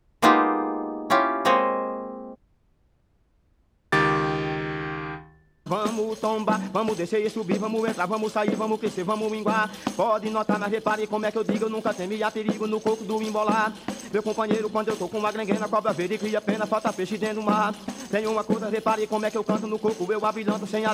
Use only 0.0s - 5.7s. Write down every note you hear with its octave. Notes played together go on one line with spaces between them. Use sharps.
G#3 A#3 B3 D#4 F4 G4
C#4 E4 F4 G4
G#3 A#3 C4 C5 C#5 D#5
C#2 D#3 G4 D6 A6